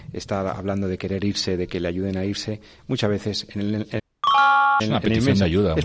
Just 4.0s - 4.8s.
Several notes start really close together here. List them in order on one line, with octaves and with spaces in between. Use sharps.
D6 C#6 E6 G#5 F6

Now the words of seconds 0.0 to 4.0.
estar hablando de querer irse, de que le ayuden a irse, muchas veces en el, en